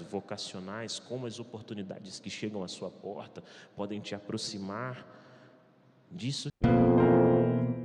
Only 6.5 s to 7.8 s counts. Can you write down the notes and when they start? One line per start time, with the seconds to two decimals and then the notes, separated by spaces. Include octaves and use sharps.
6.64 F2 B2 A#3 B3 B4 F5
6.98 E3 A#4 C5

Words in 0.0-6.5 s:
vocacionais, como as oportunidades que chegam à sua porta podem te aproximar disso